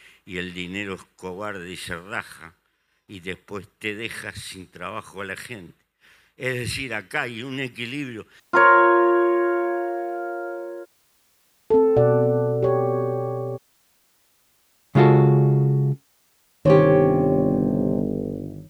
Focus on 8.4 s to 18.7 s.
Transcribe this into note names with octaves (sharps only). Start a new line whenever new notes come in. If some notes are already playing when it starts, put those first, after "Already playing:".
F4 A#4 C#5
C4 A4
B2 D5 F#5
G4 C#5
C#3 G#3 F4 F#4 A4
G1 C3 D#3 C#4 G4 C#5